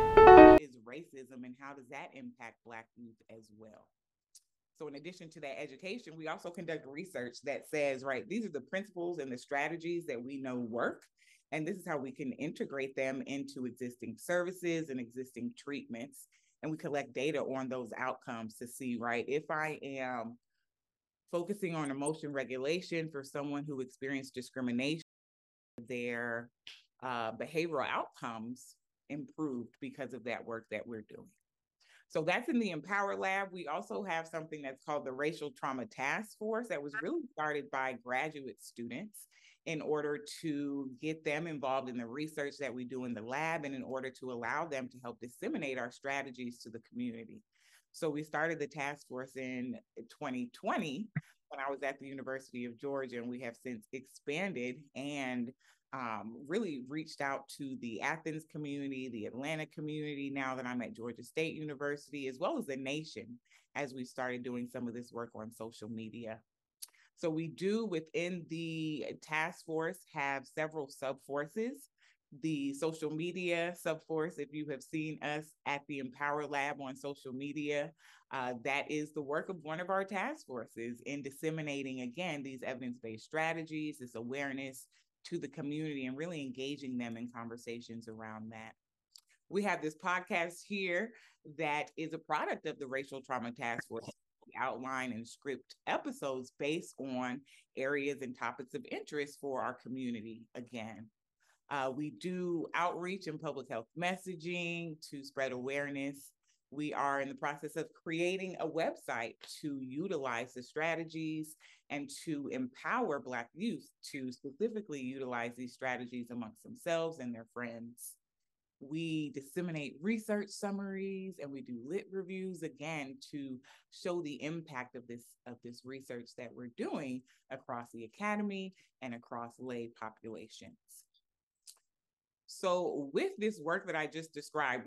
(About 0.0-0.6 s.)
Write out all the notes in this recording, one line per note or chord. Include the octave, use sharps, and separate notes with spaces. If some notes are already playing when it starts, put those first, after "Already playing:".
Already playing: A4
A4
F#4
D#4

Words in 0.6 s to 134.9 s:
is racism? And how does that impact Black youth as well? So, in addition to that education, we also conduct research that says, right, these are the principles and the strategies that we know work. And this is how we can integrate them into existing services and existing treatments. And we collect data on those outcomes to see, right, if I am focusing on emotion regulation for someone who experienced discrimination, their uh, behavioral outcomes improved because of that work that we're doing. So that's in the Empower Lab. We also have something that's called the Racial Trauma Task Force that was really started by graduate students in order to get them involved in the research that we do in the lab and in order to allow them to help disseminate our strategies to the community. So we started the task force in 2020 when I was at the University of Georgia, and we have since expanded and um, really reached out to the Athens community, the Atlanta community, now that I'm at Georgia State University, as well as the nation, as we started doing some of this work on social media. So we do within the task force have several sub forces. The social media sub force, if you have seen us at the Empower Lab on social media, uh, that is the work of one of our task forces in disseminating, again, these evidence based strategies, this awareness to the community and really engaging them in conversations around that. We have this podcast here that is a product of the Racial Trauma Task Force outline and script episodes based on areas and topics of interest for our community again. Uh, we do outreach and public health messaging to spread awareness we are in the process of creating a website to utilize the strategies and to empower Black youth to specifically utilize these strategies amongst themselves and their friends. We disseminate research summaries and we do lit reviews again to show the impact of this of this research that we're doing across the academy and across lay populations. So, with this work that I just described,